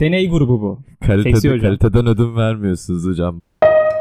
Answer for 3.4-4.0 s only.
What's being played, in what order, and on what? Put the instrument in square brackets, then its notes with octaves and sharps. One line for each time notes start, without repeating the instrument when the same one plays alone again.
[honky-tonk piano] D#5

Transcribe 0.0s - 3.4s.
Deney grubu bu. seksi Kalitede, hocam. kaliteden ödün vermiyorsunuz hocam.